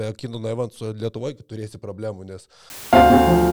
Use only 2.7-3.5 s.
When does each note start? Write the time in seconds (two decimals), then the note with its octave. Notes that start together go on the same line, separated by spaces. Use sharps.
2.93 D2 C5 F5
3.10 D2
3.27 F3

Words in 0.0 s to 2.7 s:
be Kinono Evanso Lietuvoje turėsi problemų, nes